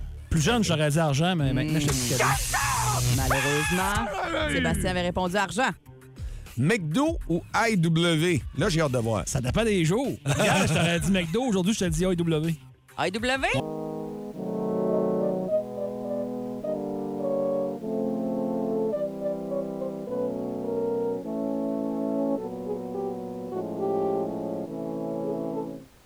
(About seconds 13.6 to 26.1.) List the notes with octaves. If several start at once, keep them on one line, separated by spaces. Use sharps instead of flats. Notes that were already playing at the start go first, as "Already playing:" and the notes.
Already playing: D#3 G#3 B3
C3 D#3 F#3 A3
D#5
D5
B2 G#3 B3 D#5
D5
D5
D3 G3 A#3 D#5
C#5
C#3 F3 A3 C4
E3 G3 C4 D5
D5
C#5
C5
B2 F#3 A3 C#4 B4
A#4
E3 A3 C#4
A#2 F#3 B3 A4
G#4
G4
A2 F3 G#3 C#4 F#4
G4
C3 E3 A3 C#4
G#4
A4